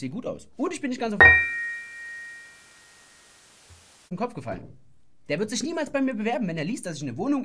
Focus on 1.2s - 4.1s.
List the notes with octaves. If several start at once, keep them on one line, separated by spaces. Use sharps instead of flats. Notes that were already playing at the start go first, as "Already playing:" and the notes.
A#6 D7